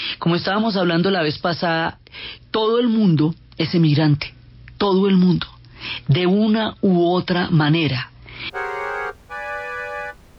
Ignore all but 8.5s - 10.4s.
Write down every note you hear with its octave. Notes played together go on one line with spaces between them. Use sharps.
G4 G#4 A#4 C5 C#5 F#5
B4 D5 G#5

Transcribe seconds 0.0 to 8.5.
Como estábamos hablando la vez pasada, todo el mundo es emigrante, todo el mundo, de una u otra manera.